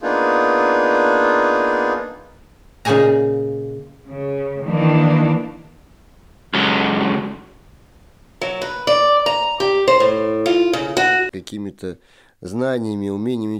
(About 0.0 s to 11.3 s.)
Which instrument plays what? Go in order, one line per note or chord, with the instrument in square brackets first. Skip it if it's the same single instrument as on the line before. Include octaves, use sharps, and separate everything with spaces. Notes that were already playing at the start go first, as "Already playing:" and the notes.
[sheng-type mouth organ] A#3 B3 D4 D#4 F4 G#4
[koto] A#2 C#3 D#4 G#4 G#5 A#5
[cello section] C#3
D#3 E3 A#3 D4
[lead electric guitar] C#2 F#3
[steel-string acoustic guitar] F#3
B4
D5
A#5
G4
C5
A2
F4
C#3
F#4